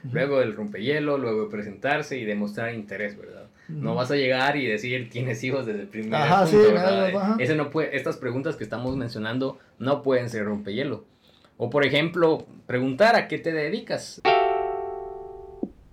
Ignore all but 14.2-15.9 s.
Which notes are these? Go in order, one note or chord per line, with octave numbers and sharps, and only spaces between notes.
F#4 G4 A4 E5 F5 G5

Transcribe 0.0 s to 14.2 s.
Luego del rompehielo, luego de presentarse y demostrar interés, ¿verdad? No vas a llegar y decir tienes hijos desde el primer ajá, punto, ¿verdad? Ese no puede, estas preguntas que estamos mencionando no pueden ser rompehielo. O por ejemplo, preguntar a qué te dedicas.